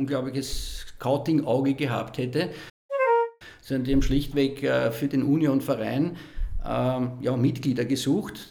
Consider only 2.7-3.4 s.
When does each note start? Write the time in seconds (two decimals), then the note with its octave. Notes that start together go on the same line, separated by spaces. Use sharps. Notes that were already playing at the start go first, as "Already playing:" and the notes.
2.90 C#5
2.98 C5
3.06 A#4